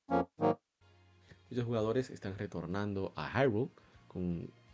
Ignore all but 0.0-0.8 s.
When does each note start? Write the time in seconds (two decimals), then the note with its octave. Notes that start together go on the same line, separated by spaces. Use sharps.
0.10 F2 F3 A#3 C#4
0.40 G#2 D#3 F#3 A#3